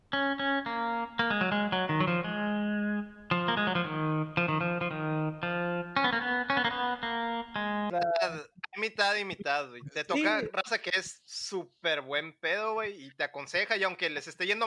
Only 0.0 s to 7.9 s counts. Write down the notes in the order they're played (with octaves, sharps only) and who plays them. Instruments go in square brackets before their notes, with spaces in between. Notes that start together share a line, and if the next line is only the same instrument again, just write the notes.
[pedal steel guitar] C#4
C#4
A#3
A#3
G#3
F#3
G#3
F#3
D#3
F#3
F3
G#3
F3
A#3
G#3
F#3
F3
D#3
F3
D#3
F3
F3
D#3
F3
C#4
B3
A#3
B3
C#4
B3
A#3
B3
A#3
G#3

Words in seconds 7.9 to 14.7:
mitad, hay mitad y mitad, güey. Te toca Sí. raza que es súper buen pedo, güey, y te aconseja, y aunque les esté yendo